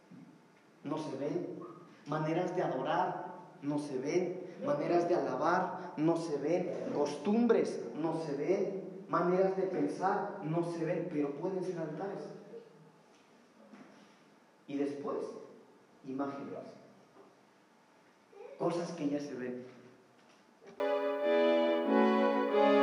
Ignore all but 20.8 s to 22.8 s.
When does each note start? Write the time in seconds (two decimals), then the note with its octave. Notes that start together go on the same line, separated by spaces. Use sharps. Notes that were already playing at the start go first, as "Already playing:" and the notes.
Already playing: C#4 G#4 B4 D5
21.19 B3 E4 G#4 D5
21.85 A3 C#4 F#4 B4
22.49 G#3 C#4 G#4 D5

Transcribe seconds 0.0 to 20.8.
No se ven. Maneras de adorar. No se ven. Maneras de alabar. No se ven. Costumbres. No se ven. Maneras de pensar. No se ven. Pero pueden ser altares. Y después, imágenes. Cosas que ya se ven.